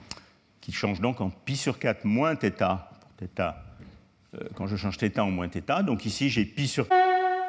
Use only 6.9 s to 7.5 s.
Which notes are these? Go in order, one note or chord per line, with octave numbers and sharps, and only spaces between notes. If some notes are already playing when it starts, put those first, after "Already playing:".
Already playing: F#4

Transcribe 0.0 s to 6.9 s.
qui change donc en pi sur 4 moins θ pour θ, euh, quand je change θ en moins θ. Donc ici, j'ai pi sur